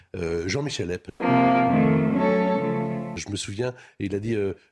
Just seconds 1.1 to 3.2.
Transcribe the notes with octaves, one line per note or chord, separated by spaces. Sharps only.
C3 F3 A#3
F2 D#3 A3
F#3 A3 C#4 A4 C#5
C#3 F3 A3